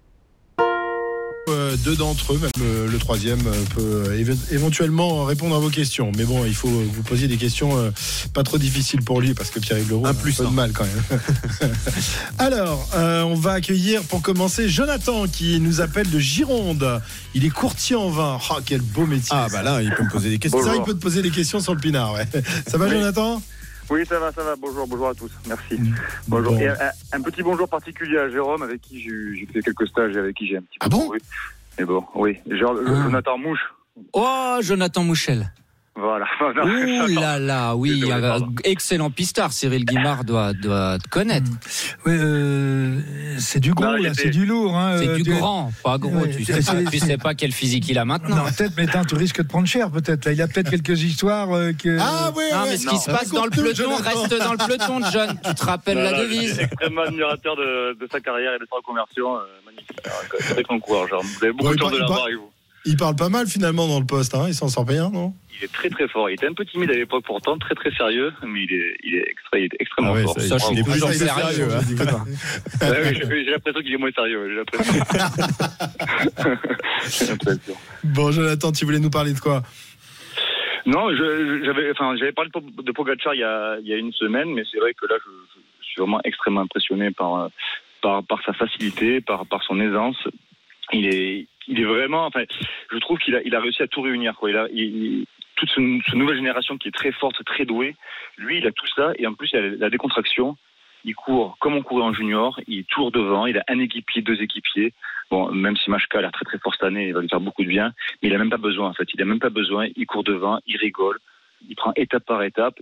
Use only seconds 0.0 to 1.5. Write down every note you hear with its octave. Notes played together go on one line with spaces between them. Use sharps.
F4 A#4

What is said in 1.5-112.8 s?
Euh, deux d'entre eux, même euh, le troisième, euh, peut éve- éventuellement répondre à vos questions. Mais bon, il faut que vous posiez des questions euh, pas trop difficiles pour lui parce que Pierre-Yves Leroux Un a plus peu de un. mal quand même. Alors, euh, on va accueillir pour commencer Jonathan qui nous appelle de Gironde. Il est courtier en vin. Oh, quel beau métier. Ah bah là, il peut me poser des C'est questions. ça, il peut te poser des questions sur le pinard. Ouais. Ça va, Oui. Jonathan? Oui, ça va, ça va. Bonjour, bonjour à tous. Merci. Bonjour. Bon. Et un, un petit bonjour particulier à Jérôme, avec qui j'ai j'ai fait quelques stages et avec qui j'ai un petit peu Ah bon? couru. Mais bon, oui. Genre, Ah. Jonathan Mouche. Oh, Jonathan Mouchel. Voilà. Ouh là là, oui, excellent pistard. Cyril Guimard doit, doit te connaître. Oui, euh, c'est du gros, là, c'est du lourd. Hein, C'est euh, du grand, pas gros. Ouais, tu sais, pas, tu sais pas quel physique il a maintenant. Non, peut-être, mais tu risques de prendre cher, peut-être. Là, il a peut-être quelques histoires euh, que. Ah ouais, Non, ouais. mais ce qui se passe dans le peloton reste dans le peloton, John. Tu te rappelles la devise. Je suis extrêmement admirateur de, de sa carrière et de sa reconversion. euh, magnifique. Qu'on coureur, genre. Vous avez beaucoup de par- de l'avoir avec vous. Il parle pas mal finalement dans le poste. Hein. Il s'en sort bien, non? Il est très très fort. Il était un peu timide à l'époque pourtant, très très sérieux, mais il est, il est, extra- il est extrêmement Ah ouais, fort. ça, Ça, suis il est plus en sérieux. sérieux, hein. Je dis pas. Ouais, oui, j'ai l'impression qu'il est moins sérieux. Bon, Jonathan, tu voulais nous parler de quoi? Non, j'avais, enfin, j'avais parlé de Pogacar il y a, il y a une semaine, mais c'est vrai que là, je, je suis vraiment extrêmement impressionné par, euh, par, par sa facilité, par, par son aisance. Il est, il est vraiment, enfin, je trouve qu'il a, il a réussi à tout réunir. Quoi. Il a, il- toute ce- cette nouvelle génération qui est très forte, très douée, lui, il a tout ça, et en plus, il a la décontraction. Il court comme on courait en junior, il toujours devant, il a un équipier, deux équipiers. Bon, même si Machka a l'air très très fort cette année, il va lui faire beaucoup de bien, mais il a même pas besoin en fait. Il a même pas besoin. Il court devant, il rigole, il prend étape par étape.